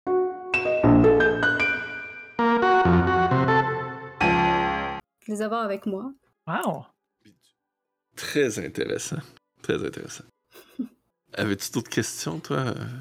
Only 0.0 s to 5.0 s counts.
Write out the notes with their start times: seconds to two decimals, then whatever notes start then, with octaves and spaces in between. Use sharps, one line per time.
0.07 F#4
0.54 E7
0.65 D#5
0.83 A#1
1.04 A4
1.20 G6
1.43 F#6
1.60 D7
2.39 A#3
2.62 F#4
2.85 F2
3.07 F#4
3.31 C3
3.48 A4
4.21 C#2 F3 D#7